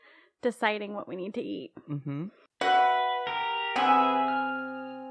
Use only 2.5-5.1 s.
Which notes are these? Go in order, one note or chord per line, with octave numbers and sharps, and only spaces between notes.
F#4 B4 E5 F#5
G4 A#4
C3 C4 G#4 B4 E5 F#5 G#5 D#6
F6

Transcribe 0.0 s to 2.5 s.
Deciding what we need to eat. Mm-hmm.